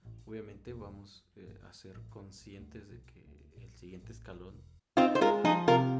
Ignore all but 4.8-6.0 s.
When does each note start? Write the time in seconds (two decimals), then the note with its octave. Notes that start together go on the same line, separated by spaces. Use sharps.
4.97 C4 D#4 F4
5.15 C5
5.21 G#3 F4 A#4
5.44 F3 D#4 G#4
5.68 C3 F4 A#4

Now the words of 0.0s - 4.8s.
Obviamente vamos eh, a ser conscientes de que el siguiente escalón